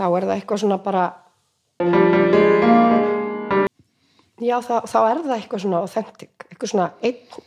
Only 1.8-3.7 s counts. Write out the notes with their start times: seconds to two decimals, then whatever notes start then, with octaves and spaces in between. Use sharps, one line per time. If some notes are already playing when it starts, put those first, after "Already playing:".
Already playing: F3
1.93 G3
2.13 G3
2.33 G#3
2.62 A#3
2.91 G#3
3.51 G3